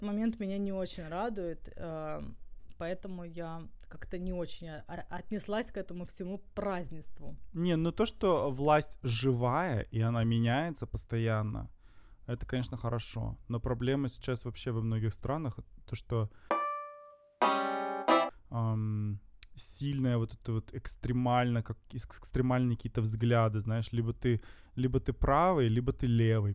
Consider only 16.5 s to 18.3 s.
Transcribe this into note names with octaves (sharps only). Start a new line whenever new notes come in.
D5
G3 G#3 C#4
E3 C4 E4 D5 E5